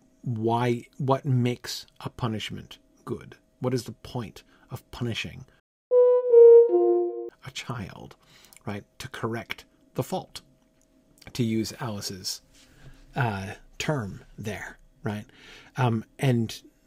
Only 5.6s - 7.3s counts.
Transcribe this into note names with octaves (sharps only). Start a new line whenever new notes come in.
B4
A#4
F4